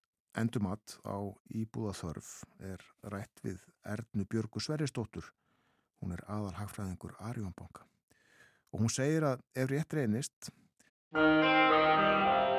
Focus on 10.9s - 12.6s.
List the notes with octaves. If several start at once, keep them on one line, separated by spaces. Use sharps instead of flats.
D#3 F6
C4
D#3 D#6
G3 D#6
G5
C3 F5